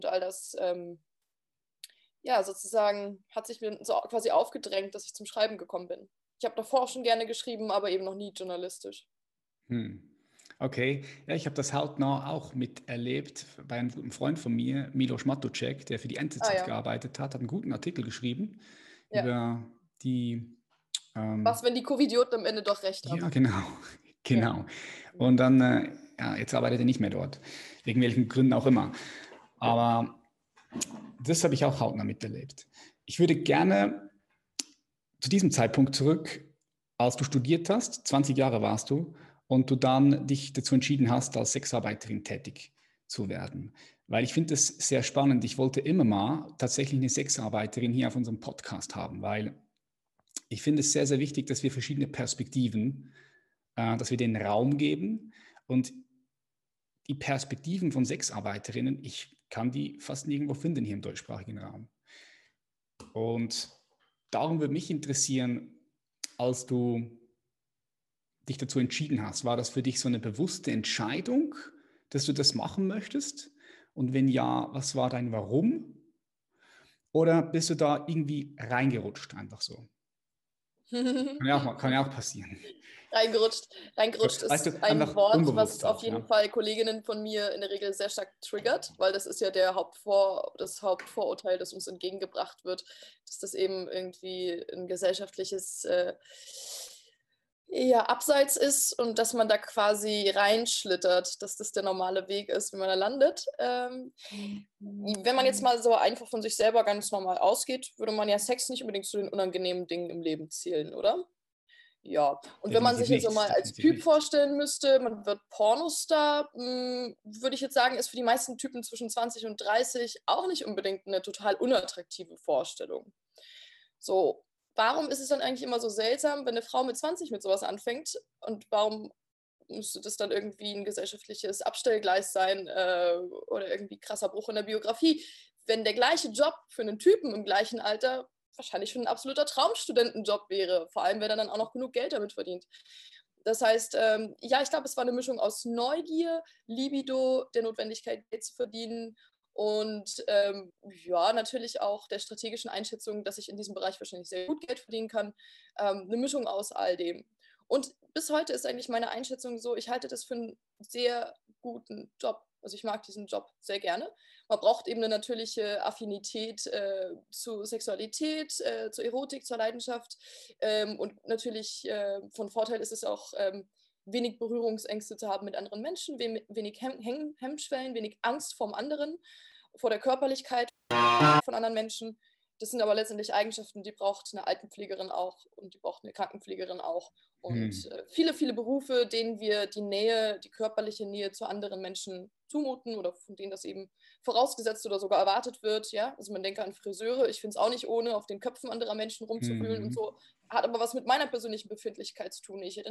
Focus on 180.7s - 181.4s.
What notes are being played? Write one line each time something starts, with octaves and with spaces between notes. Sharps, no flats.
A#2
D3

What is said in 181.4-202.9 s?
von anderen Menschen. Das sind aber letztendlich Eigenschaften, die braucht eine Altenpflegerin auch und die braucht eine Krankenpflegerin auch. Und hm. Äh, viele, viele Berufe, denen wir die Nähe, die körperliche Nähe zu anderen Menschen zumuten oder von denen das eben vorausgesetzt oder sogar erwartet wird. Ja? Also man denke an Friseure. Ich finde es auch nicht ohne, auf den Köpfen anderer Menschen rumzuwühlen mhm. und so. Hat aber was mit meiner persönlichen Befindlichkeit zu tun. Ich hätte